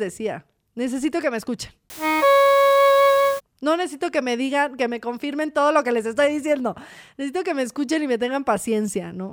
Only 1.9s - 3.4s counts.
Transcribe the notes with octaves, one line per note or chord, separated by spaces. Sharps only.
D#4
C#5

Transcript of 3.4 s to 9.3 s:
No necesito que me digan, que me confirmen todo lo que les estoy diciendo. Necesito que me escuchen y me tengan paciencia, ¿no?